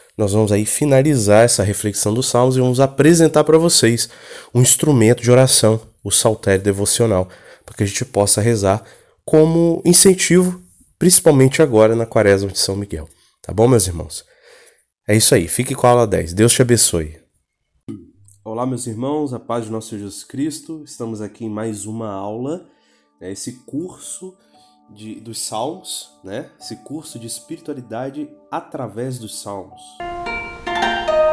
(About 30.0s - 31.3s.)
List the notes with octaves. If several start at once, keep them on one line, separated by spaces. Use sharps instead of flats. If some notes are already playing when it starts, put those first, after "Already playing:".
Already playing: F4
A#4
F4 A#5
A5
G5 A#5
D#5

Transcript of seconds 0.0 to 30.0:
Nós vamos aí finalizar essa reflexão dos Salmos e vamos apresentar para vocês um instrumento de oração, o saltério devocional, para que a gente possa rezar como incentivo, principalmente agora na quaresma de São Miguel. Tá bom, meus irmãos? É isso aí, fique com a aula 10. Deus te abençoe. Olá, meus irmãos, a paz de nosso Jesus Cristo. Estamos aqui em mais uma aula, né, esse curso de, dos Salmos, né, esse curso de espiritualidade através dos Salmos,